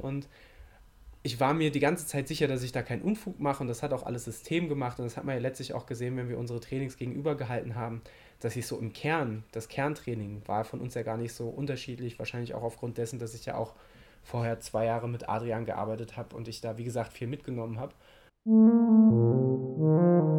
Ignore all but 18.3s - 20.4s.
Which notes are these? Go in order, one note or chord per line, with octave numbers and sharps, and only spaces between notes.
A3
A#3
A3
A#2
C3
D#3
F3
D#3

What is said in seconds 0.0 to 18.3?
Und ich war mir die ganze Zeit sicher, dass ich da keinen Unfug mache. Und das hat auch alles System gemacht. Und das hat man ja letztlich auch gesehen, wenn wir unsere Trainings gegenüber gehalten haben, dass ich so im Kern, das Kerntraining war von uns ja gar nicht so unterschiedlich. Wahrscheinlich auch aufgrund dessen, dass ich ja auch vorher zwei Jahre mit Adrian gearbeitet habe und ich da, wie gesagt, viel mitgenommen habe.